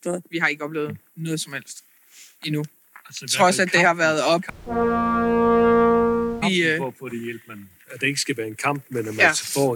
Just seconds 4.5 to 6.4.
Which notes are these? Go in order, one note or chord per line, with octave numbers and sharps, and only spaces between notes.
F2 A#3